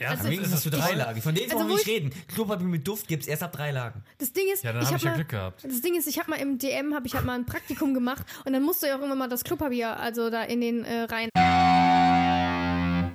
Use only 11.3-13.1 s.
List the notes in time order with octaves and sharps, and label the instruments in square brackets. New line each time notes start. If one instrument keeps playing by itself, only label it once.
[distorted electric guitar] F2 [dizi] F#5